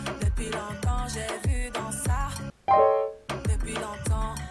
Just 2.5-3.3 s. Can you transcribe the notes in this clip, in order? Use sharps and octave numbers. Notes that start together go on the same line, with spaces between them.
A4 C#5 D#5 G5 C6